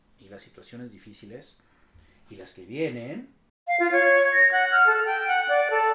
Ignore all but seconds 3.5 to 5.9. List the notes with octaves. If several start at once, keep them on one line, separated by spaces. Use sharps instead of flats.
F5
F4
C#5
A#6
F#5
F6
A4
G5
F#5
D5
A4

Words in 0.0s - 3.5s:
y las situaciones difíciles y las que vienen,